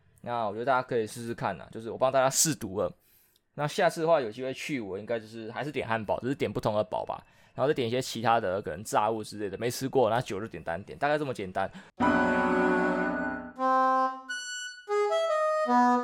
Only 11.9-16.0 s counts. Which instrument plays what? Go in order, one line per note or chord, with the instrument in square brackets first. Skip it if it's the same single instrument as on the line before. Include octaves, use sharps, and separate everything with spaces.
[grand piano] A#1 F2 B5 [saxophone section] F#3 [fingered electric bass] B3 [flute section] D4 F#6
[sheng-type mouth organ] C4
F#6
G#4
E5
D#5
B3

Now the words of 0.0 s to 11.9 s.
那我觉得大家可以试试看呐，就是我帮大家试读了。那下次的话有机会去，我应该就是还是点汉堡，只是点不同的堡吧。然后再点一些其他的可能炸物之类的，没吃过，那酒就点单点，大概这么简单。